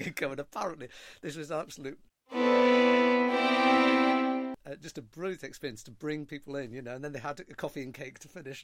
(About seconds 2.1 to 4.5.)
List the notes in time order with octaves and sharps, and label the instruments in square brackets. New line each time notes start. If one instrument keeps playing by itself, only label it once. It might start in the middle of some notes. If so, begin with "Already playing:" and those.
[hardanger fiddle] B3 [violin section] C4 E4 A4 D5
[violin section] B3 E4 G4 D5 G5 [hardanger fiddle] C4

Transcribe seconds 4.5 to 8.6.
Uh, just a brilliant experience to bring people in, you know, and then they had a coffee and cake to finish.